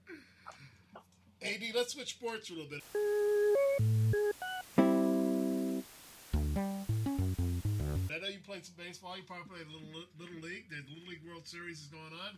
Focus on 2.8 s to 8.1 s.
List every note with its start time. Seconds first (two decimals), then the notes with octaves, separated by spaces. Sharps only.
2.95 G#4
3.55 C#5
3.79 A2
4.13 G#4
4.42 F#5
4.78 G3 C4 E4
6.33 D2
6.56 G3
6.89 A2
7.06 C#4
7.18 F#2
7.38 F2
7.65 G#2
7.80 D2
7.95 F#2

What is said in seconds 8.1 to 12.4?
I know you played some baseball. You probably played a little little league. The Little League World Series is going on.